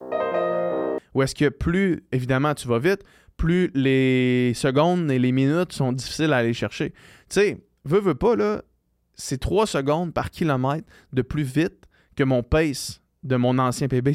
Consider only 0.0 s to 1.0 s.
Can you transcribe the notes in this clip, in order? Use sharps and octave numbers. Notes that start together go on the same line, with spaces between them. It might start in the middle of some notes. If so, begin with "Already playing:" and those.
Already playing: C2
A#3 D#5
C5
F3 D#5
A#2
C2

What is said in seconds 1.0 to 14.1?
où est-ce que plus, évidemment, tu vas vite, plus les secondes et les minutes sont difficiles à aller chercher. Tu sais, veux, veux pas, là, c'est 3 secondes par kilomètre de plus vite que mon pace de mon ancien PB.